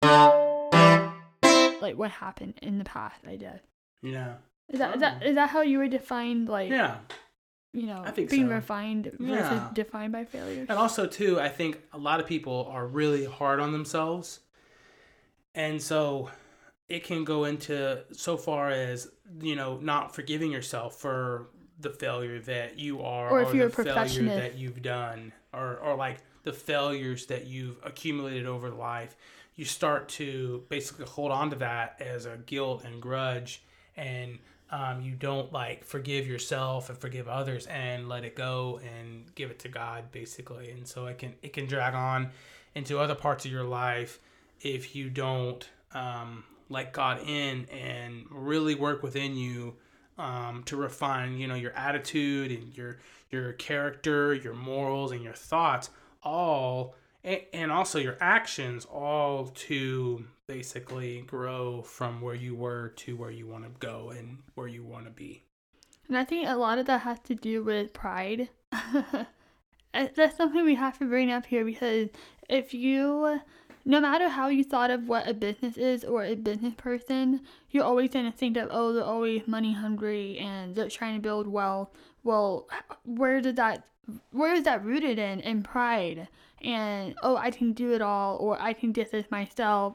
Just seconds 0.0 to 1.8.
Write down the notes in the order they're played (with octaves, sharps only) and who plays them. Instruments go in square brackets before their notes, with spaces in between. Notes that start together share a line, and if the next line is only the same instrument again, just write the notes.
[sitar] D3
E3 G3
C4 E4